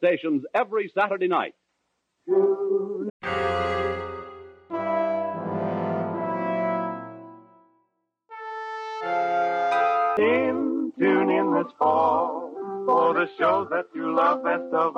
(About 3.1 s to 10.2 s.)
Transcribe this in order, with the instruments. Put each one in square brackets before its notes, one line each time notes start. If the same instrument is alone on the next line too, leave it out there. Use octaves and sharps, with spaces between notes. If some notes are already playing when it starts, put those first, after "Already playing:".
[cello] F2 G#4 [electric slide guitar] F#3 C5 F5 [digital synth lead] G4 [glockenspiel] D#6 F#6
[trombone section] G2 E4
G#2 E3 F3 G3 A3 B3
A#2 F#3 C4 E4
[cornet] A4
[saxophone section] C#3 F3 [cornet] F5
[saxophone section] A4 [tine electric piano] G5 B5 D#6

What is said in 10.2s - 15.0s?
in, tune in this fall for the shows that you love best of